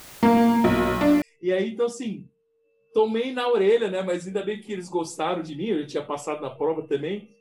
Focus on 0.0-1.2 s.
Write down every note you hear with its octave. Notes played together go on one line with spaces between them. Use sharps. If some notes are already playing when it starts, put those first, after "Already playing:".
A#3
B1
D4